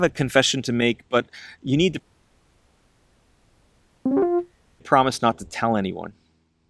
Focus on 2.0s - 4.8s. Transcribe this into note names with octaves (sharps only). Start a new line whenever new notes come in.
C4
C#4
G4
F4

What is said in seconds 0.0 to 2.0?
a confession to make, but you need to